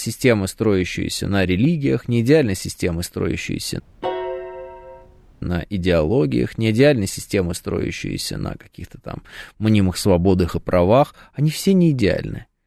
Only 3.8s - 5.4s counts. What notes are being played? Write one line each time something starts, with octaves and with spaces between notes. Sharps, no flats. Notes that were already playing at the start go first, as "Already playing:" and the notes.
F#4 C5 E5 F#5 A#5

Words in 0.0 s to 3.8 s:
система, строящаяся на религиях, не идеальная система, строящаяся